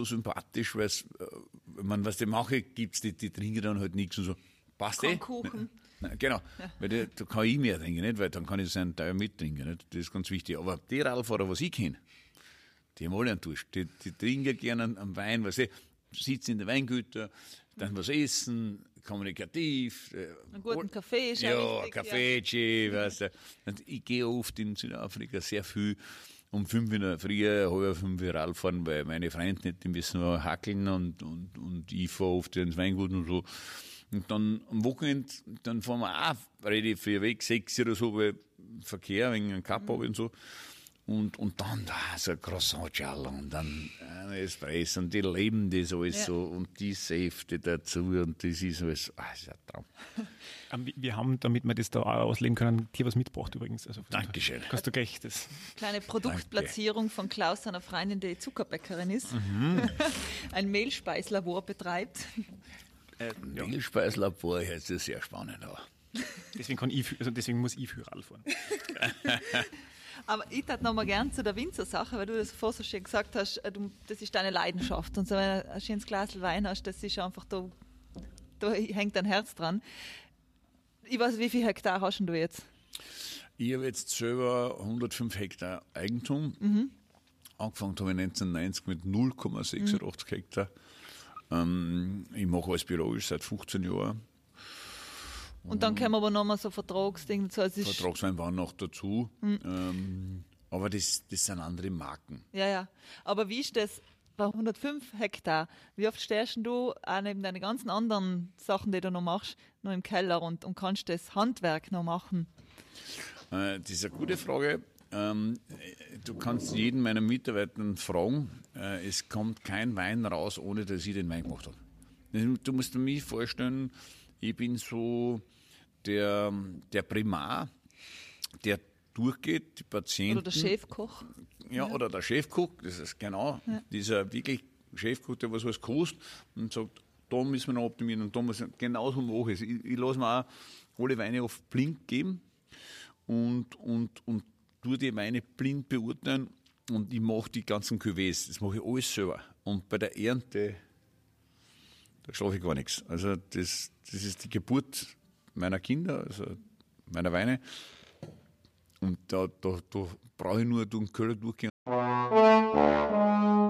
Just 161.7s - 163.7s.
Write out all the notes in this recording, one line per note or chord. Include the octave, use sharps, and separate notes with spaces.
B2
A3
D2
G#3